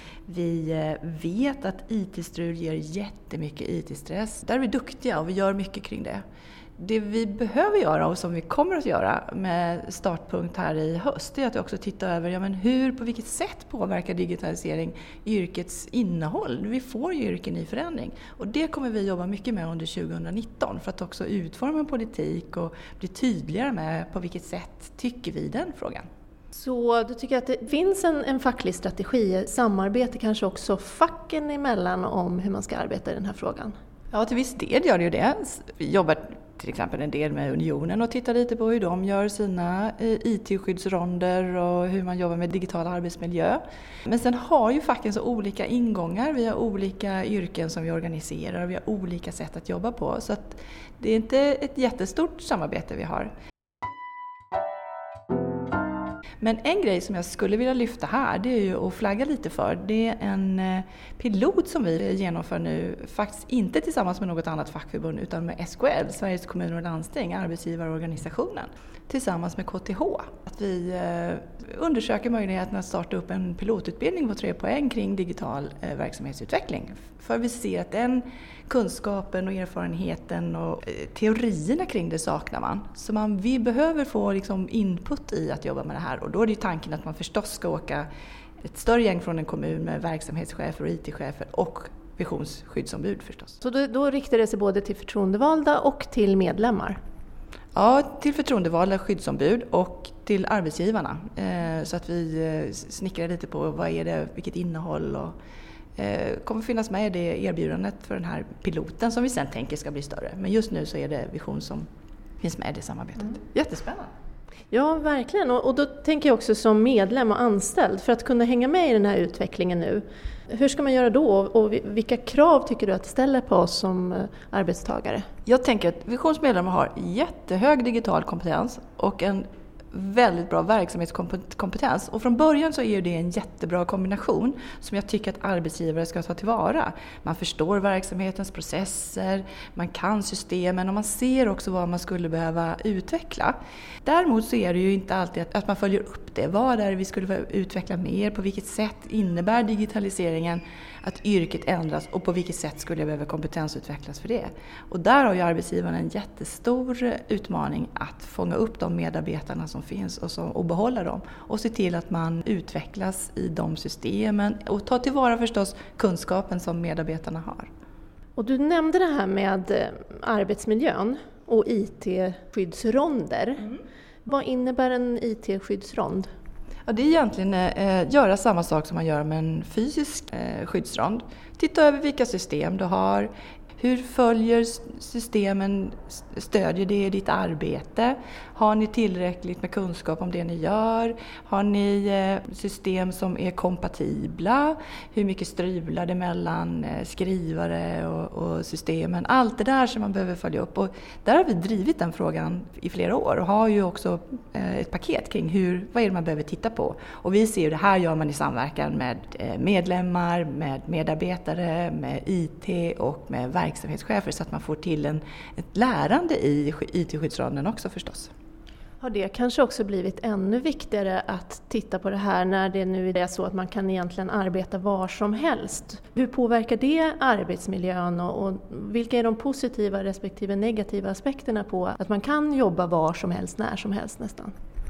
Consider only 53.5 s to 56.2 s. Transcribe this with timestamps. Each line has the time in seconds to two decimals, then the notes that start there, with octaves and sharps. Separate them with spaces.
53.82 B5
54.52 D5 E5 F#5 G5 A#5 B5
55.29 F2 C3 B3
55.72 C2 D#4 F5 A5 C6 F6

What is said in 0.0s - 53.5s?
Vi eh, vet att IT-strul ger jättemycket IT-stress. Där är vi duktiga och vi gör mycket kring det det vi behöver göra och som vi kommer att göra med startpunkt här i höst, är att också titta över ja, men hur, på vilket sätt påverkar digitalisering yrkets innehåll? Vi får ju yrken i förändring och det kommer vi jobba mycket med under 2019 för att också utforma en politik och bli tydligare med på vilket sätt tycker vi den frågan. Så du tycker att det finns en, en facklig strategi, samarbete kanske också facken emellan om hur man ska arbeta i den här frågan? Ja, till viss del gör det ju det. Jobbar till exempel en del med Unionen och tittar lite på hur de gör sina eh, IT-skyddsronder och hur man jobbar med digital arbetsmiljö. Men sen har ju facken så olika ingångar. Vi har olika yrken som vi organiserar och vi har olika sätt att jobba på. Så att det är inte ett jättestort samarbete vi har.